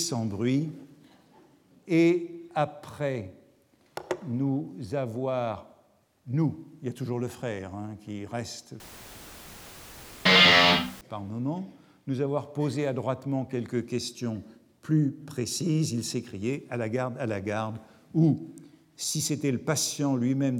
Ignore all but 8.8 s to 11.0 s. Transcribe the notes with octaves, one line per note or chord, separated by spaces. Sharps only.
F#2
F3
F2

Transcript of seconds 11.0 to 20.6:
par moment, nous avoir posé adroitement quelques questions plus précises, il s'écriait à la garde, à la garde, ou si c'était le patient lui-même